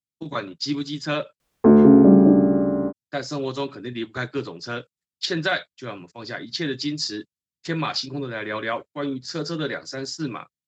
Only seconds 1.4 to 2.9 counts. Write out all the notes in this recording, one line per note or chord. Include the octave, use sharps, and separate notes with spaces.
D2
C#3
G3
D4